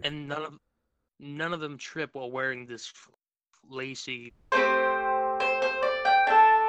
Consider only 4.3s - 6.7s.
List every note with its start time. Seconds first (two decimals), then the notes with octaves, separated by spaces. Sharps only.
4.52 A3 C4 G4 C5
5.40 C5
5.62 C5
5.83 D5
6.05 G5
6.27 D4 A4 A5